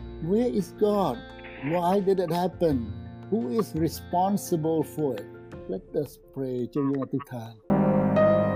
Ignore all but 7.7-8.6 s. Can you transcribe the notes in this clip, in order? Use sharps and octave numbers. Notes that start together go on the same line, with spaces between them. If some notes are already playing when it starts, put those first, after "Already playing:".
Already playing: G#1 G#2 G3 C4
D#5